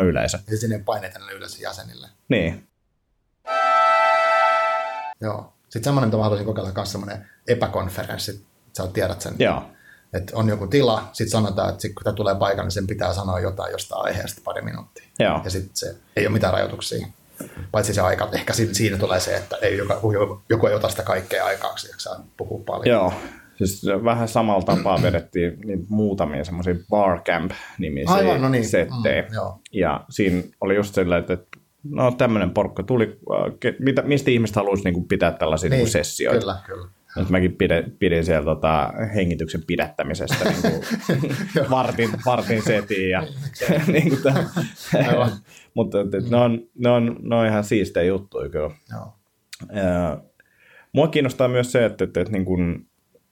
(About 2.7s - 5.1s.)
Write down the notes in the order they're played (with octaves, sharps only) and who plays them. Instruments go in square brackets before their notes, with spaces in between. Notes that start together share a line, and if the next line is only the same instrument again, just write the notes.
[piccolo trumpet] E5 [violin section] F#5 G5 A5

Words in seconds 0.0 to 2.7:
on yleisö. Ja sinne painetaan näille yleisön jäsenille. Niin.